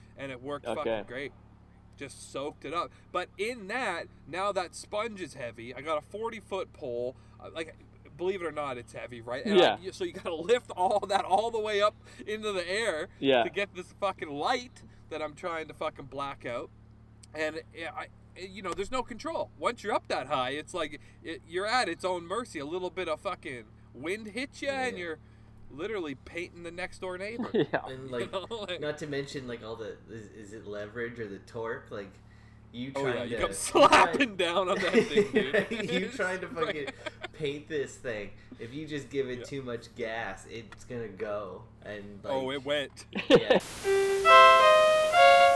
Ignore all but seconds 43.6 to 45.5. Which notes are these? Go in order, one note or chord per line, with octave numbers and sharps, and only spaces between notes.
G4
C5 E5
D#5
C#5 F5